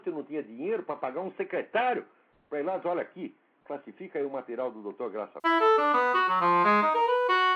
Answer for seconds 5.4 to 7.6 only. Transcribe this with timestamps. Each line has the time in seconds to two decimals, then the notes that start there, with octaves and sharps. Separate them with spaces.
5.44 E4
5.61 A4
5.78 D4
5.94 B3
6.14 F#4
6.28 F#3
6.41 F3
6.64 G#3
6.82 D#4
6.95 A#4
7.08 B4
7.29 F#4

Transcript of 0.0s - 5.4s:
você não tinha dinheiro para pagar um secretário para ir lá dizer, olha aqui, classifica aí o material do Dr. Graça